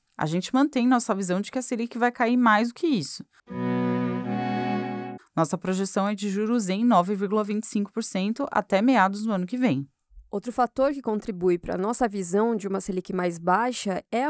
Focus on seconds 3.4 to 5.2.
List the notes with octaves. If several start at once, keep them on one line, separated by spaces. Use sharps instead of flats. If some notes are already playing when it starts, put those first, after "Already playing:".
B2 F#3 B3
B2 G#3 C#4 F#4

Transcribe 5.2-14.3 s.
Nossa projeção é de juros em 9,25% até meados do ano que vem. Outro fator que contribui para a nossa visão de uma Selic mais baixa é a